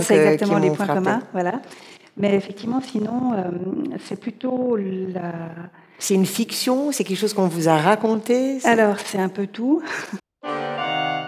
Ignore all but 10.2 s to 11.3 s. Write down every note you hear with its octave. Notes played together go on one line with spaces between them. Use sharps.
D3 A#3 B3 D4 G4 C5
C3 D#3 D5 F5 F#5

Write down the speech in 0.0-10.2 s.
Ça c'est exactement les points communs, voilà. Mais effectivement, sinon, c'est plutôt la c'est une fiction? C'est quelque chose qu'on vous a raconté? Alors, c'est un peu tout.